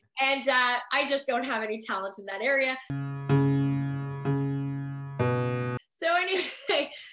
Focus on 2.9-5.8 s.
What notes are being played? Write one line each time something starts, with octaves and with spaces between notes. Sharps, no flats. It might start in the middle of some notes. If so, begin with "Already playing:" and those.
Already playing: C#3
C#3
C#3
B2